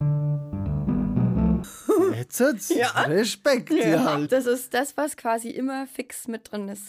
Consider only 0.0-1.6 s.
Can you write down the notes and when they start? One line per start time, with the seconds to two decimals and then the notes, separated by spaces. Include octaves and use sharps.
0.01 D3
0.53 G2
0.66 D2
0.87 G#1 D#3 G3 B3
1.16 B2 F#3 G#3
1.35 C2 F3 G#3 A3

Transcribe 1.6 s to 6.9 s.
jetzt hat's. Respekt. Ja. halt. Das ist das, was quasi immer fix mit drin ist.